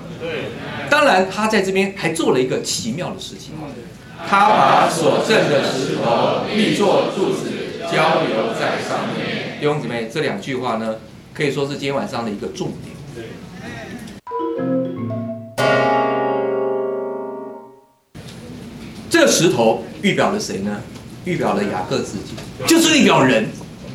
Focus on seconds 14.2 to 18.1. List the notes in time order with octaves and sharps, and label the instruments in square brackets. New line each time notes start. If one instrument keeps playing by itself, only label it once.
[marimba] A#4 B5
E4 F#4
C3 F3 C4 F#4 C5
F#4
A2 A#3
E5
[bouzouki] C3 G#3 A#3 C#4